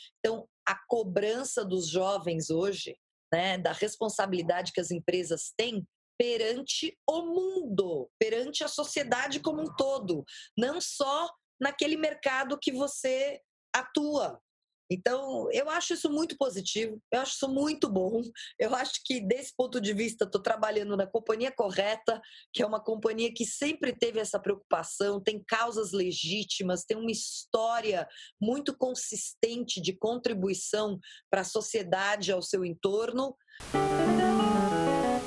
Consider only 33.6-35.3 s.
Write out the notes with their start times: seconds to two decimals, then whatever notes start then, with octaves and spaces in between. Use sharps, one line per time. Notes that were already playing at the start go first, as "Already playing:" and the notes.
33.74 D3 G4
33.91 D3
33.99 E4
34.06 A3 F4
34.19 A3 F#4
34.28 G4
34.39 G2 G#4
34.55 G3
34.71 E3
34.87 C#4
35.03 B3